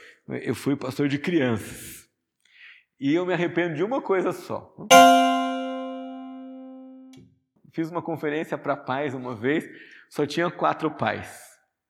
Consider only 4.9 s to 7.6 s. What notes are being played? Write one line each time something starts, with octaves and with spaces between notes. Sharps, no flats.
C4 F5 G5